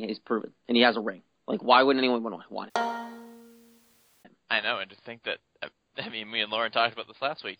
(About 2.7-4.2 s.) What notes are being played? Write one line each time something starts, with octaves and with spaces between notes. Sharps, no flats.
A#3